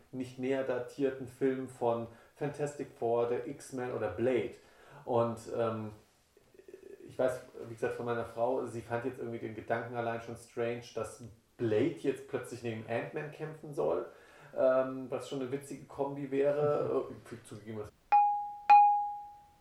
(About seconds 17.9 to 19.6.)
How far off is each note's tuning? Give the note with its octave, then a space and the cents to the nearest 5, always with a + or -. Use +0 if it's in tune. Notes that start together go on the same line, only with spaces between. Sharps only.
G#5 -15
G#5 -15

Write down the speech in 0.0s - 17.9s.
nicht näher datierten Filmen von Fantastic Four, der X-Men oder Blade. Und ähm, ich weiß, wie gesagt, von meiner Frau, sie fand jetzt irgendwie den Gedanken allein schon strange, dass Blade jetzt plötzlich neben Ant-Man kämpfen soll. Ähm, was schon eine witzige Kombi wäre. Mhm. Zugegeben, was